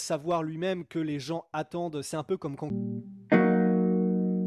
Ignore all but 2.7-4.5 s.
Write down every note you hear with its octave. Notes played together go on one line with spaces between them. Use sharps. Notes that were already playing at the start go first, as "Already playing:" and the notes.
Already playing: A#2 G3
F#3 A#3 D#4